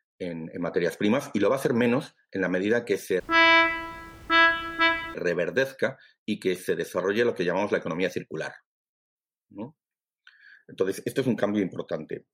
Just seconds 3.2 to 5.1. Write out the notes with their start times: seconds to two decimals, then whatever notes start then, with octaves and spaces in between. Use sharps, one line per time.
3.31 E4
4.31 E4
4.80 E4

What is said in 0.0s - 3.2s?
en, en, materias primas y lo va a hacer menos en la medida que se